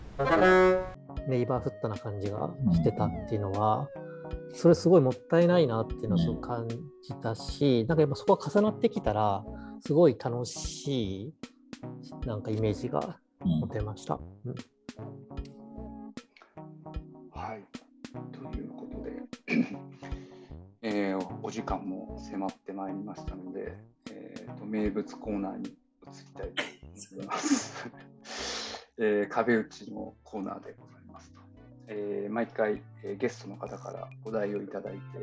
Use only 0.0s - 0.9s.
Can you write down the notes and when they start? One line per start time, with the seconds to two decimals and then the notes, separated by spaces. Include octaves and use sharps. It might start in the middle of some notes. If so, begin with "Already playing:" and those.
0.19 C#3
0.25 C4
0.30 E3
0.35 G#2
0.41 F#3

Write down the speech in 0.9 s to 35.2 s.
ネイバーフットな感じがしてたっていうのは、それすごいもったいないなっていうのをすごく感じたし、なんかやっぱそこが重なってきたら、すごい楽しいなんかイメージが持てました。うん、はい。ということで、えー、お時間も迫ってまいりましたので、えーと、名物コーナーに移りたいと思います。えー、壁打ちのコーナーでございますと。えー、毎回、えー、ゲストの方からお題をいただいて、